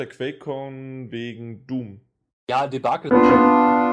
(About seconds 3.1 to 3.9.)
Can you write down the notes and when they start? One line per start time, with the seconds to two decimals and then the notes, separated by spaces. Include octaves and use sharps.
3.11 B3 D4 F4
3.30 B3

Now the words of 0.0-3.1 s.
der QuakeCon wegen Doom. Ja, Debakel